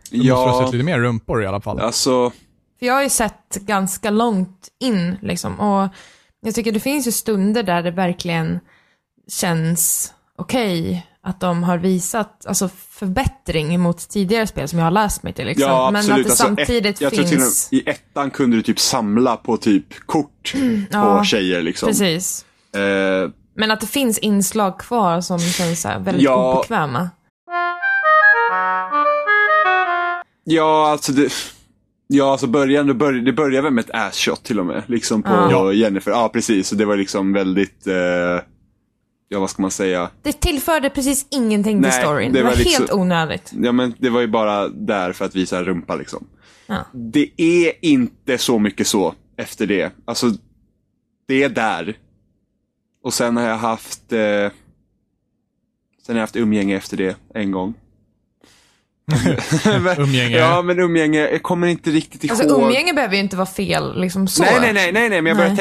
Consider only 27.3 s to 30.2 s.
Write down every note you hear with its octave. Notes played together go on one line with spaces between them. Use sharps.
F4
G5
D#5
G#5
A#4
F#3
D4
D5
G#4
D#5
F#4
F4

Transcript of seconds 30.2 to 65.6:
Ja, alltså det... Ja, alltså början, det, bör, det börjar väl med ett ass shot till och med. Liksom på Ja. Jennifer. Ja, precis. Och det var liksom väldigt... Eh, ja, vad ska man säga? Det tillförde precis ingenting till Nej, storyn. det Det var, var liksom- helt onödigt. Ja, men det var ju bara där för att visa rumpa liksom. Ja. Det är inte så mycket så efter det. Alltså, det är där. Och sen har jag haft... Eh, sen har jag haft umgänge efter det en gång. Umgänge. Ja, men umgänge. Jag kommer inte riktigt ihåg. Alltså umgänge behöver ju inte vara fel, liksom så. Nej, nej, nej, nej, nej, men jag började Nej.